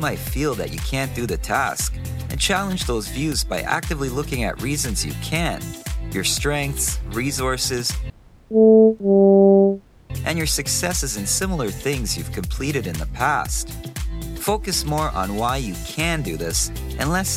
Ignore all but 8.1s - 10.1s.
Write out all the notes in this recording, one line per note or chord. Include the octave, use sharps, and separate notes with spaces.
A3
G3